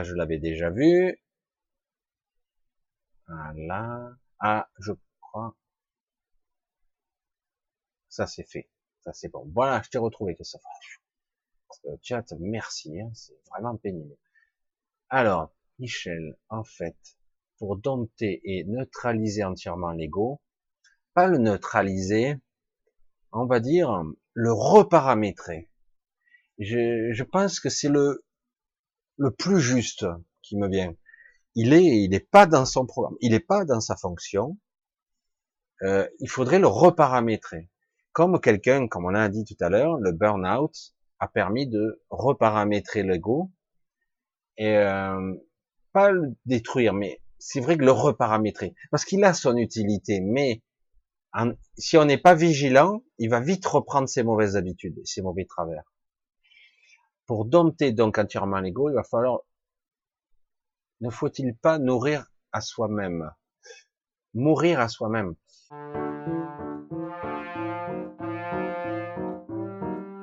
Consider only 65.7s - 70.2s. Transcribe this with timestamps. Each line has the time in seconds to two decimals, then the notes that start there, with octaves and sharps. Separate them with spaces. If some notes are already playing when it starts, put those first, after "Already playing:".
Already playing: D3
65.94 A3 D4 F#4
66.26 E3
66.59 A3 D4 F#4
66.91 E3 F3
67.23 A3 D4 F#4
67.55 A2
67.87 F#3 A#3 D#4
68.20 A2 F3
68.52 F#3 A#3 D#4
68.84 A2
69.16 F#3 A#3 D#4
69.49 A2 G3
69.81 F#3 A#3 D#4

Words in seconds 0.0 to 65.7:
je l'avais déjà vu. Voilà. Ah, je crois. Ça, c'est fait. Ça, c'est bon. Voilà, je t'ai retrouvé, Christophe. Le chat, merci, hein, c'est vraiment pénible. Alors, Michel, en fait, pour dompter et neutraliser entièrement l'ego, pas le neutraliser, on va dire le reparamétrer. Je, je pense que c'est le, le plus juste qui me vient. Il est, il n'est pas dans son programme, il n'est pas dans sa fonction. Euh, il faudrait le reparamétrer. Comme quelqu'un, comme on a dit tout à l'heure, le burn-out a permis de reparamétrer l'ego et euh, pas le détruire, mais c'est vrai que le reparamétrer, parce qu'il a son utilité, mais si on n'est pas vigilant, il va vite reprendre ses mauvaises habitudes, ses mauvais travers. Pour dompter donc entièrement l'ego, il va falloir, ne faut-il pas nourrir à soi-même, mourir à soi-même,